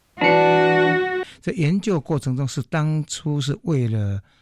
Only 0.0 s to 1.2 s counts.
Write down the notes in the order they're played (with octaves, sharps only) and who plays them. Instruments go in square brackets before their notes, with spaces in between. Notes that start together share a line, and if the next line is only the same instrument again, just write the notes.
[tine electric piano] E3 C#7 [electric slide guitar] D4 [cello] F#4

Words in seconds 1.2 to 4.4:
在研究过程中是当初是为了